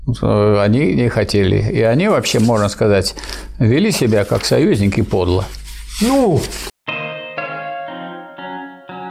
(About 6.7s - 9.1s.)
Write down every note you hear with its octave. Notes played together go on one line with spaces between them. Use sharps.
D#3 A#3 D#4 C5 D#5
D#3 G#3 C4 C#5 F5
F3 C4 D#4
F#3 C#4
F#3 C#4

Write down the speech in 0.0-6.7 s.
э, они не хотели. И они вообще, можно сказать, вели себя как союзники подло. Ну,